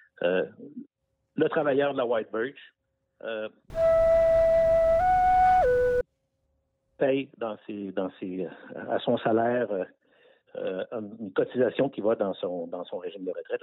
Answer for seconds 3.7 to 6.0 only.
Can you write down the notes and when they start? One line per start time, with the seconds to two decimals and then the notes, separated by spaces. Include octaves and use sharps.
3.75 E5
5.00 F#5
5.63 B4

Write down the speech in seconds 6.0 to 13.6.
paye dans ses, dans ses, à son salaire une cotisation qui va dans son, dans son régime de retraite.